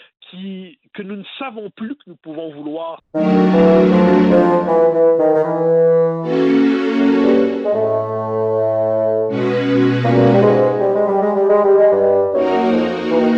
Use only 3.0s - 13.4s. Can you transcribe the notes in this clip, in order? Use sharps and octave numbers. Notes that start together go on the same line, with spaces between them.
D#3 F#3 A3 D4 F#4 A#4
E3
F2 F3
F2 F3
E3
E3
D#3
D#3
E3
A#3 C#4 F#4 A4
F#2 F#3
G2 G3
G#3
A2 A3
B2 G#3 C#4 F#4 B4
A#2 A#3
G3
G#2 G#3
G3
G#3
G3
G#3
G3
G#3
G3
G#3
G2 G3
F#2 F#3 A#3 D#4 F#4 A#4
F#3
F2 F3
E3
D#3